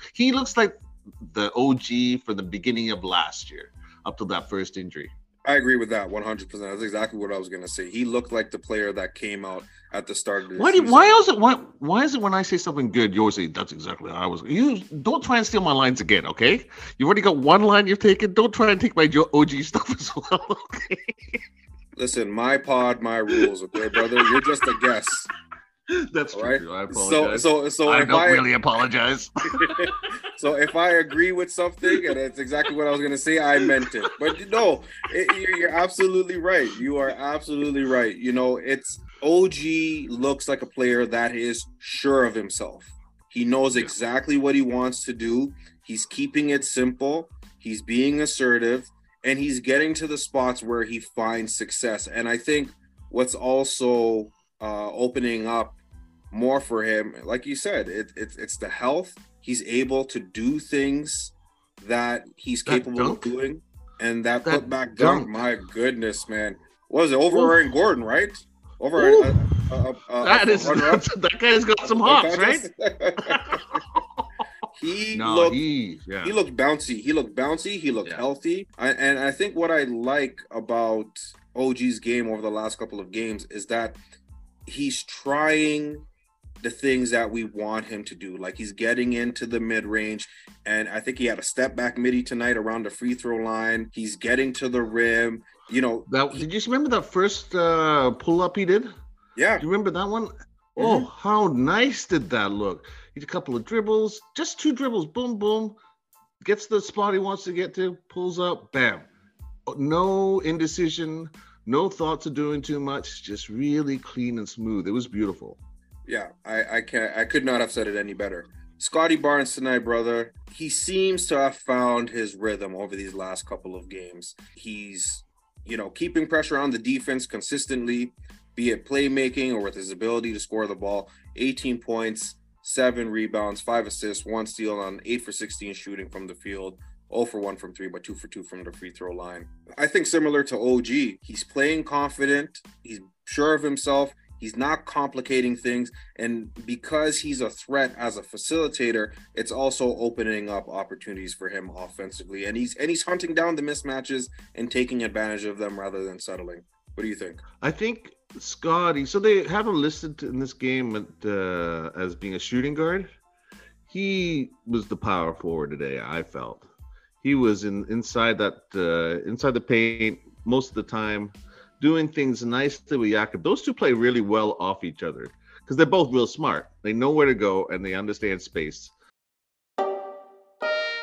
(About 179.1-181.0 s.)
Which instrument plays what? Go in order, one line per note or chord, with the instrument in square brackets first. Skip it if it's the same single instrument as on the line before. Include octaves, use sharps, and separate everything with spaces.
[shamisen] G4 D5
[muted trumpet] A#4 [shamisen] D#5